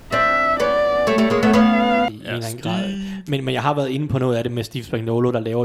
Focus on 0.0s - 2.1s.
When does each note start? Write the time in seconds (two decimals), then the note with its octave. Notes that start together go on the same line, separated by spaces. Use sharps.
0.12 C4 D4 E5
0.60 B3 C#4 D5
1.07 G3 A3 C#5
1.18 G3 A3
1.30 G#3 A#3
1.43 A3 B3
1.53 B3 C#4 F5